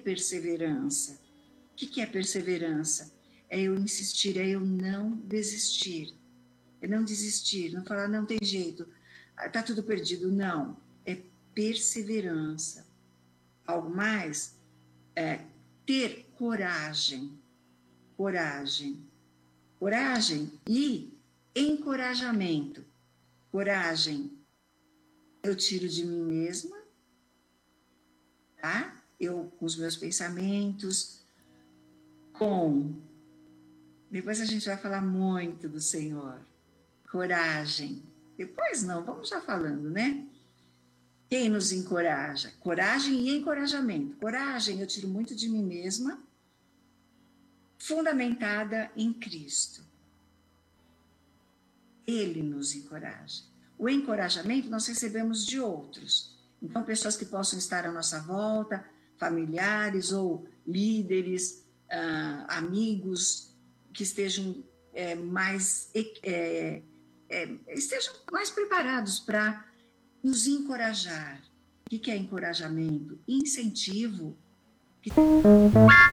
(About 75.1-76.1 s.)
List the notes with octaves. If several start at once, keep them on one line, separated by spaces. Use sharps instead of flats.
D#4
G#3
A2 A3
C#6 F6 G#6 A6 C7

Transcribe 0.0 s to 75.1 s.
perseverança. O que é perseverança? É eu insistir, é eu não desistir. É não desistir, não falar, não tem jeito, está tudo perdido. Não. É perseverança. Algo mais? É ter coragem. Coragem. Coragem e encorajamento coragem, eu tiro de mim mesma, tá? Eu, com os meus pensamentos, com. Depois a gente vai falar muito do Senhor. Coragem. Depois não, vamos já falando, né? Quem nos encoraja? Coragem e encorajamento. Coragem eu tiro muito de mim mesma, fundamentada em Cristo. Ele nos encoraja. O encorajamento nós recebemos de outros. Então, pessoas que possam estar à nossa volta, familiares ou líderes, uh, amigos que estejam é, mais é, é, estejam mais preparados para nos encorajar. O que é encorajamento? Incentivo que